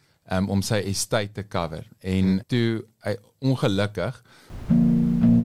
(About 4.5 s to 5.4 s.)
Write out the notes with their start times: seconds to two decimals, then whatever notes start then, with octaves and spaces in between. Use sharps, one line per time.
4.68 D3 F3 A#3
5.22 A#2 F3 A#3